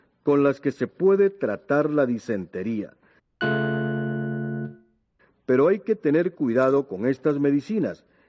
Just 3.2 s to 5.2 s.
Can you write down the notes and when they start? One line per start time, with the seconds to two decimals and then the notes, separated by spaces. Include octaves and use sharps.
3.41 C#3 A3 F4 F#6